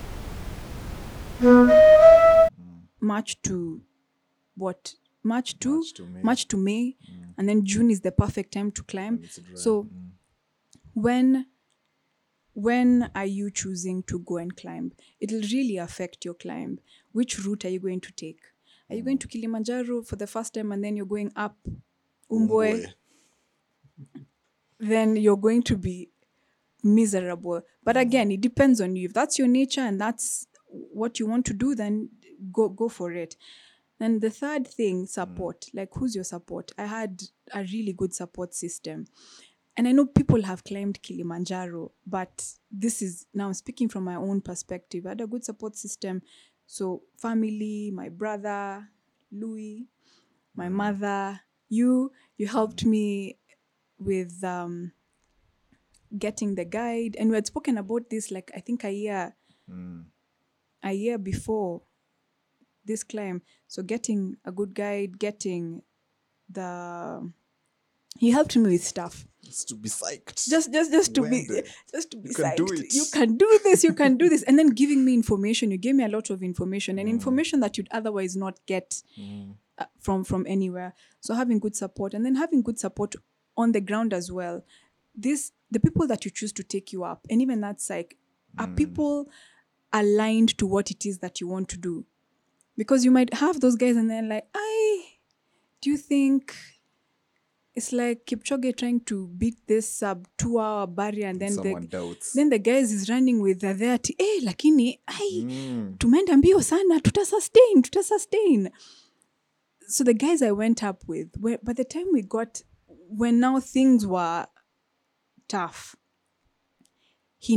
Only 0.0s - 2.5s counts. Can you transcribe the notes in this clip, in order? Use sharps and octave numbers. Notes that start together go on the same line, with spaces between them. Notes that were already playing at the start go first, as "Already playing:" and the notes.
B3
D#5
E5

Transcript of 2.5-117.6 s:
mm, march to what? March to March to May. March to May, and then June is the perfect time to climb. So Mm. when when are you choosing to go and climb? It'll really affect your climb. Which route are you going to take? Are you going to Kilimanjaro for the first time and then you're going up Umbwe? Then you're going to be miserable. But mm. again, it depends on you. If that's your nature and that's what you want to do, then go go for it. And the third thing, support. Mm. Like who's your support? I had a really good support system. And I know people have climbed Kilimanjaro, but this is now speaking from my own perspective. I had a good support system. So, family, my brother, Louis, my mother, you, you helped me with um, getting the guide. And we had spoken about this like I think a year, a year before this climb. So getting a good guide, getting the he helped me with stuff. Just to be psyched. Just just just to When be the- just to be you can do psyched. it. You can do this, you can do this. And then giving me information. You gave me a lot of information and mm. information that you'd otherwise not get mm. uh, from from anywhere. So having good support and then having good support on the ground as well. This the people that you choose to take you up, and even that's like are mm. people aligned to what it is that you want to do. Because you might have those guys and then like, I do you think it's like Kipchoge trying to beat this sub two hour barrier and then Someone the doubts. then the guys is running with the there eh lakini ai Mm. tumeenda mbio sana tuta sustain tuta sustain so the guys i went up with where, by the time we got when now things were tough he